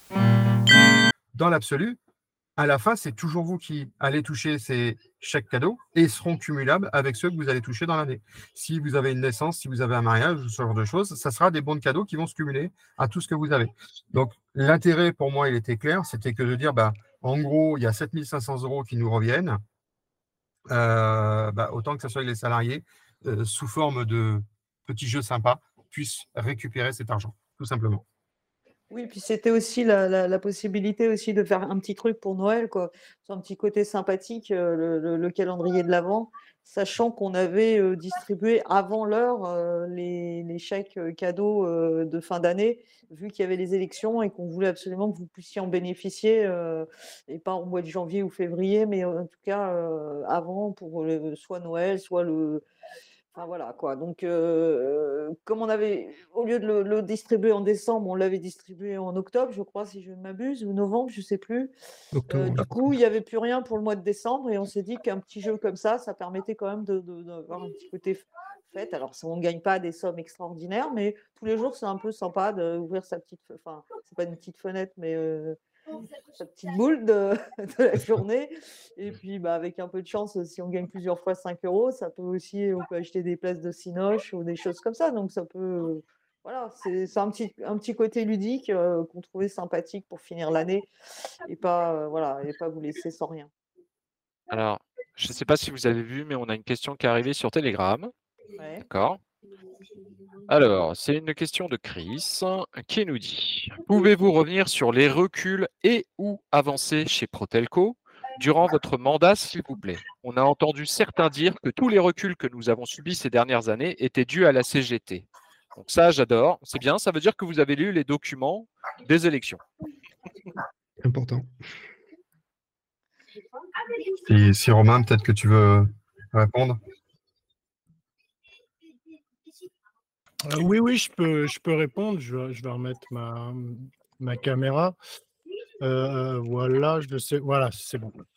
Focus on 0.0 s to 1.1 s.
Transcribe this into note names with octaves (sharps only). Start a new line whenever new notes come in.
A#2 G3
C#3 G#3 A#3 G6 B6 G7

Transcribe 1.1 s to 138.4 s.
dans l'absolu, à la fin, c'est toujours vous qui allez toucher ces chèques cadeaux et seront cumulables avec ceux que vous allez toucher dans l'année. Si vous avez une naissance, si vous avez un mariage, ce genre de choses, ça sera des bons de cadeaux qui vont se cumuler à tout ce que vous avez. Donc l'intérêt pour moi, il était clair, c'était que de dire, bah, en gros, il y a 7500 euros qui nous reviennent, euh, bah, autant que ce soit les salariés, euh, sous forme de petits jeux sympas puisse récupérer cet argent, tout simplement. Oui, puis c'était aussi la, possibilité aussi de faire un petit truc pour Noël, quoi. un petit côté sympathique, euh, le, calendrier de l'Avent, sachant qu'on avait euh, distribué avant l'heure euh, les, chèques cadeaux de fin d'année, vu qu'il y avait les élections et qu'on voulait absolument que vous puissiez en bénéficier, et pas au mois de janvier ou février, mais en tout cas avant pour soit Noël, soit le Enfin voilà quoi. Donc euh, comme on avait, au lieu de le, distribuer en décembre, on l'avait distribué en octobre, je crois, si je ne m'abuse, ou novembre, je ne sais plus. Euh, du coup, il n'y avait plus rien pour le mois de décembre et on s'est dit qu'un petit jeu comme ça, ça permettait quand même d'avoir un petit côté fête. Alors on ne gagne pas des sommes extraordinaires, mais tous les jours c'est un peu sympa d'ouvrir sa petite, enfin c'est pas une petite fenêtre, mais euh, sa petite boule de, la journée. Et puis, bah, avec un peu de chance, si on gagne plusieurs fois 5 euros, ça peut aussi, on peut acheter des places de cinoche ou des choses comme ça. Donc, ça peut, voilà, c'est un petit, un petit côté ludique euh, qu'on trouvait sympathique pour finir l'année et pas, euh, voilà, et pas vous laisser sans rien. Alors, je ne sais pas si vous avez vu, mais on a une question qui est arrivée sur Telegram. D'accord. Alors, c'est une question de Chris qui nous dit Pouvez-vous revenir sur les reculs et ou avancées chez Protelco durant votre mandat, s'il vous plaît? On a entendu certains dire que tous les reculs que nous avons subis ces dernières années étaient dus à la CGT. Donc ça, j'adore. C'est bien, ça veut dire que vous avez lu les documents des élections. Important. si Romain, peut-être que tu veux répondre Euh, oui, oui, je peux, je peux répondre. Je, vais remettre ma, ma caméra. Euh, voilà, je sais. Voilà, c'est bon.